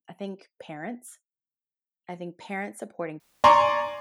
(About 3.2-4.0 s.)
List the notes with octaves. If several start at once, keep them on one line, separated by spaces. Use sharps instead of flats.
D5 G#5 A#5 C6 C#6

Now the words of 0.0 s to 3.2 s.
I think parents I think parents supporting